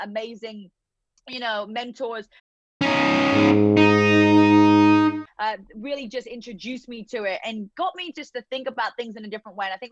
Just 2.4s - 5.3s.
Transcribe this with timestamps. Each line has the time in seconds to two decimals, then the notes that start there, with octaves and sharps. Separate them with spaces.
2.81 C#4 D#4
3.34 G#2
3.77 D#4